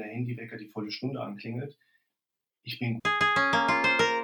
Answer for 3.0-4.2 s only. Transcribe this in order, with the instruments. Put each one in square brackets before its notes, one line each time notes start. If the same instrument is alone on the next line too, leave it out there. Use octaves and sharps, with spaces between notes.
[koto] G#4
G#4
C#4
A#3
F4
C5
A#4